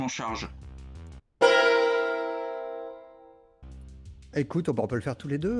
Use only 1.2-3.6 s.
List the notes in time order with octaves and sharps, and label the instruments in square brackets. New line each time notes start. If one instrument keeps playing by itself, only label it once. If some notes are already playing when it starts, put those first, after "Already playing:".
[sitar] C4 E4 A#4